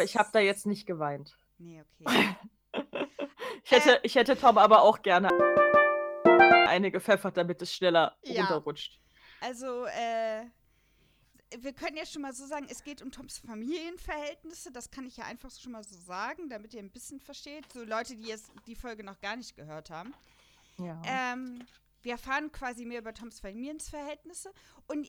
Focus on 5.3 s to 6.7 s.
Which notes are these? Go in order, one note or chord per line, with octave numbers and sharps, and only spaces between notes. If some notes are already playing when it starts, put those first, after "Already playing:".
Already playing: F4 C5
D5
D5
D5
F4 A#4 E5
G5
F5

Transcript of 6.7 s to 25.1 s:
eine gepfeffert, damit es schneller ja. runterrutscht. Also, äh, wir können ja schon mal so sagen, es geht um Toms Familienverhältnisse. Das kann ich ja einfach schon mal so sagen, damit ihr ein bisschen versteht. So Leute, die jetzt die Folge noch gar nicht gehört haben. Ja. Ähm, wir erfahren quasi mehr über Toms Familienverhältnisse. Und